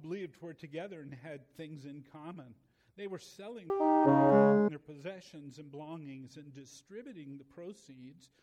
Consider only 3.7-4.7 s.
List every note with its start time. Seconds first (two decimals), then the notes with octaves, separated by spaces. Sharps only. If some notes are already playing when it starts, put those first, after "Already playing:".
Already playing: G4
3.79 D#4
4.05 C#3
4.31 G#3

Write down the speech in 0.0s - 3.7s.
believed were together and had things in common. They were selling